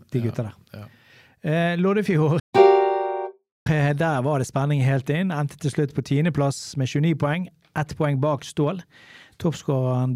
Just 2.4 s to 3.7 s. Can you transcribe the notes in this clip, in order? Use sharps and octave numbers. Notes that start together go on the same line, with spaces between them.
F#4 G4 A#4 D5 F5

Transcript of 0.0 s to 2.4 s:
de gutta der. Ja. Eh, Loddefjord,